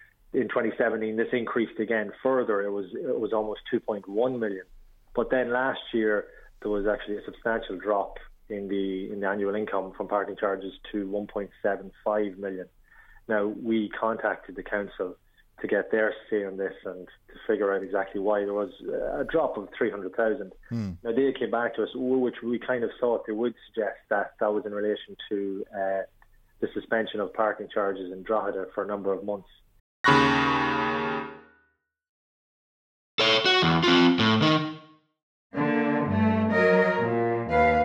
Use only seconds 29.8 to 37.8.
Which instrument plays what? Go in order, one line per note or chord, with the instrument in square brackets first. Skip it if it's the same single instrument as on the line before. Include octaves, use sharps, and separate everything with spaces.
[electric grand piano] D#2 C#3 B5 C#6 F#6 A#6
[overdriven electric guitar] A4 C#5
F#4
E2
C4 F4
A2
D#3 D#4
[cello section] D3 A#3
G2 A3
F#3 A#4 D#5
A#2
D#2 B4 F5